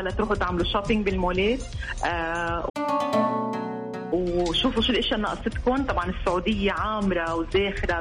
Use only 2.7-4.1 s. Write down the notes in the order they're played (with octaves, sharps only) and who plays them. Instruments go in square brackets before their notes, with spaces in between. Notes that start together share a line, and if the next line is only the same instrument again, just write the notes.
[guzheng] D4
C#4
B3
B2 A3
F#3
F#3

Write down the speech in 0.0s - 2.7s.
لتروحوا تعملوا shopping بالمولات. آه